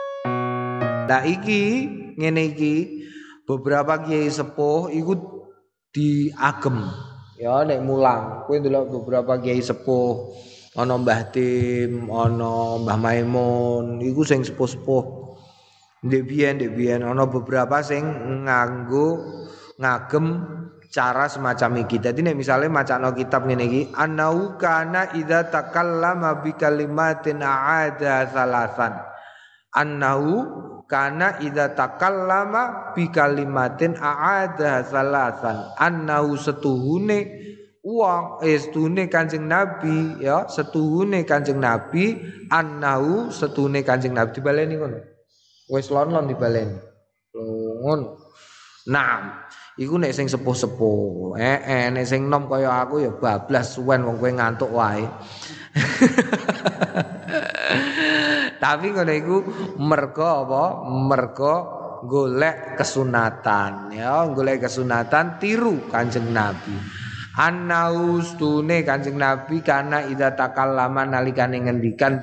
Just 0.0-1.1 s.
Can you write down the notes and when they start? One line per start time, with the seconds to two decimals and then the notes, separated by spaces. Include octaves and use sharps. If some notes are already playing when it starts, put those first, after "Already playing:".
Already playing: C#5
0.25 B2
0.81 A#2 D#5